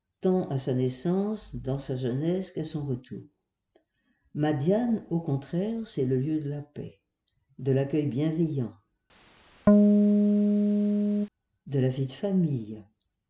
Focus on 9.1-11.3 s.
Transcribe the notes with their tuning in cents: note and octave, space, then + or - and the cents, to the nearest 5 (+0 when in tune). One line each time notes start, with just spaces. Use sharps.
G#3 -10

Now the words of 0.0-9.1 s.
tant à sa naissance, dans sa jeunesse qu'à son retour. Madiane, au contraire, c'est le lieu de la paix, de l'accueil bienveillant,